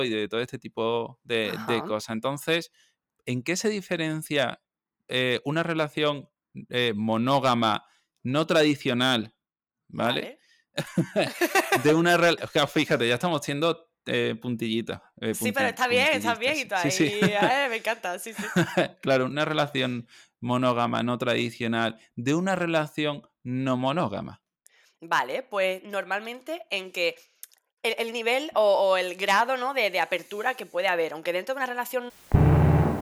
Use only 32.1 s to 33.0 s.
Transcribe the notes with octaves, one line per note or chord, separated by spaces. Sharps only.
E2 G2 A#2 D3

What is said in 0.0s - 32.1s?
y de todo este tipo de, cosas. Entonces, ¿en qué se diferencia eh, una relación eh, monógama no tradicional, ¿vale? de una relación... Fíjate, ya estamos siendo eh, puntillitas. sí, pero está bien, está bien y todo me encanta, sí, sí. claro, una relación monógama no tradicional de una relación no monógama. Vale, pues normalmente en que el, nivel o, el grado ¿no? de, apertura que puede haber. Aunque dentro de una relación